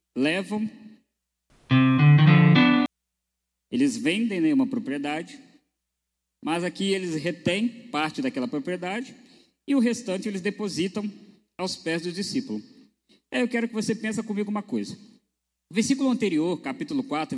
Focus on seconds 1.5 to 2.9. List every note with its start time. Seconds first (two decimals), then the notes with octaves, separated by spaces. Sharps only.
1.71 C3
1.99 D3
2.18 D#3
2.27 D3 F3
2.55 B3 D4